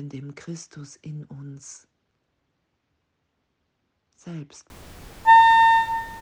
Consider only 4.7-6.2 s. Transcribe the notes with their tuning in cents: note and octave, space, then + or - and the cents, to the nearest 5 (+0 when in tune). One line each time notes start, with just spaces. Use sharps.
A#5 -45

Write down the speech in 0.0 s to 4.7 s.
dem Christus in uns selbst